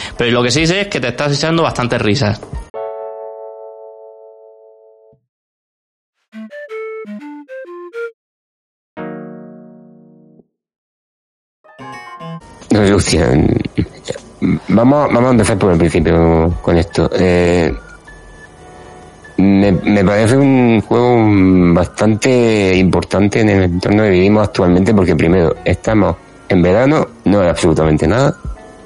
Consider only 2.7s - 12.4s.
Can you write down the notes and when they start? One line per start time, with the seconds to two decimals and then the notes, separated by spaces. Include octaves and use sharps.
2.74 A4 C#5 E5 F#5 A5
6.33 A3
6.51 D5
6.69 A4
7.06 G#3
7.20 D4
7.48 C5
7.66 F4
7.93 A#4
8.97 D#3 F#3 A#3 D#4
11.64 D#5 A5
11.79 C3 A#3 C5 G#5
11.93 F#4
12.06 F4 C6
12.20 E3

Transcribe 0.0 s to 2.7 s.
Pero lo que sí sé es que te estás echando bastantes risas.